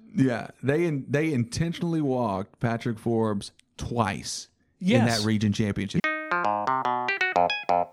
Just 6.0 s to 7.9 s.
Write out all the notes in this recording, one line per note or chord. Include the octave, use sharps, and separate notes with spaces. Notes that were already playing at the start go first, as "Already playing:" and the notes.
D#4
F3
G#2
C3
B2
G4
F#4
F2
G#5
F2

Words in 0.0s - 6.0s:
Yeah, they they intentionally walked Patrick Forbes twice in that region championship.